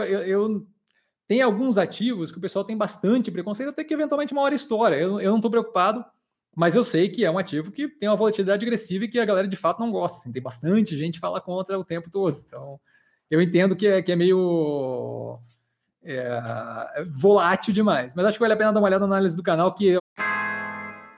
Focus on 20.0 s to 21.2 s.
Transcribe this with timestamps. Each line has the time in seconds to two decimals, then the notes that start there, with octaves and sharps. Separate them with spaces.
20.18 E2 G#2 G#3 A3 G#4 C5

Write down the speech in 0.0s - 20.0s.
Eu, eu tem alguns ativos que o pessoal tem bastante preconceito, até que eventualmente uma hora história. Eu, eu não estou preocupado, mas eu sei que é um ativo que tem uma volatilidade agressiva e que a galera de fato não gosta. Assim, tem bastante gente que fala contra o tempo todo. Então, eu entendo que é, que é meio é, volátil demais. Mas acho que vale a pena dar uma olhada na análise do canal, que é